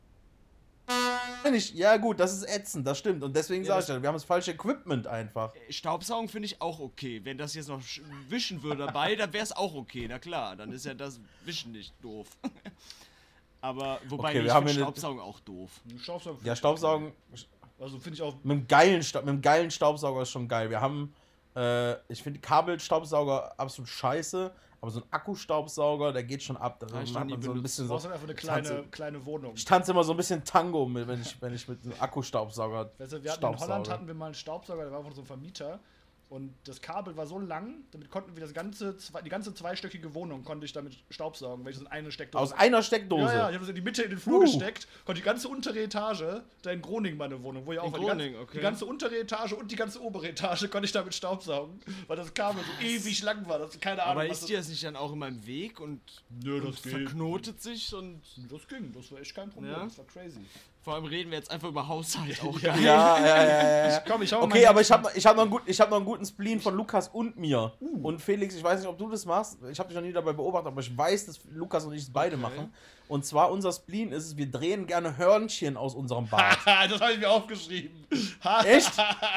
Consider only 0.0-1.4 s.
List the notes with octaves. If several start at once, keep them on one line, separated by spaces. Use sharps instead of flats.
B3